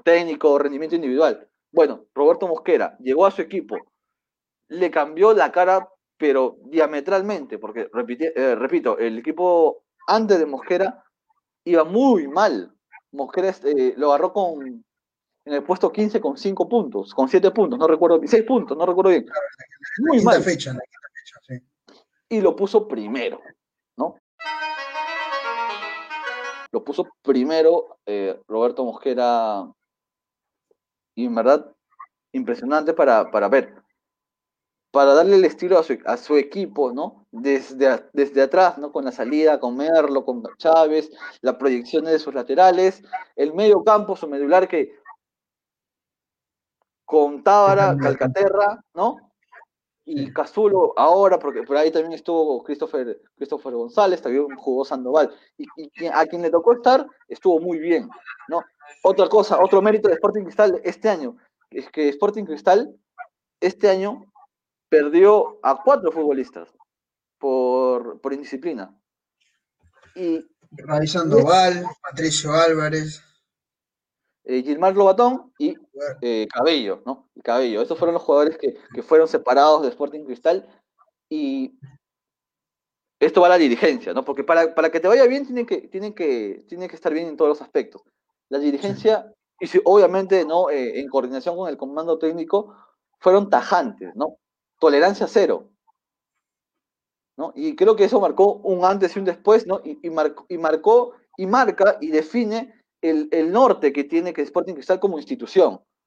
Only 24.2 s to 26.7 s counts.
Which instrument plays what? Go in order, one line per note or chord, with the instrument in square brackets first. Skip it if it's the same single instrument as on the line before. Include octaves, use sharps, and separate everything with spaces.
[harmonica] E5
D#4 D#5
D#4 D#5
C#4 C#5
D#4 D#5
E4 E5
C#5
D#4 D#5
C#4 C#5
A#3 A#4
A#3 A#4
G#3 G#4
E4 E5
D#4 D#5
C#5
B3 B4
C#4 C#5